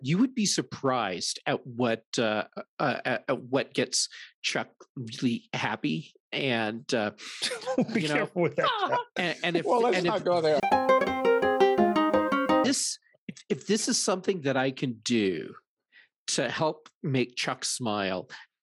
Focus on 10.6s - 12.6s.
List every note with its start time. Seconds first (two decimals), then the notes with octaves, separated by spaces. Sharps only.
10.63 G5
10.71 C4 G#5
10.89 C5
11.01 C#5
11.07 C4 C5
11.25 A#4
11.42 C4 G#4
11.60 G4
11.78 G#3 F4
11.96 D#4
12.13 D#4 C5
12.32 C#4
12.49 C4 D#4